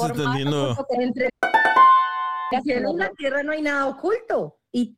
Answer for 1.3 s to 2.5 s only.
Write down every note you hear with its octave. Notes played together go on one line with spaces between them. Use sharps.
F#5
A5
F#5
C6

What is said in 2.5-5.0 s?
el cielo y la tierra no hay nada oculto y